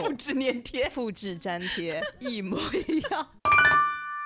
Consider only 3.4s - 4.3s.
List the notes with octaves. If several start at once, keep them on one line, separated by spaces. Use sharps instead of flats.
D6
D7
F#6
A6
D6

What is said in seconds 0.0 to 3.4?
复制粘贴。复制粘贴一模一样。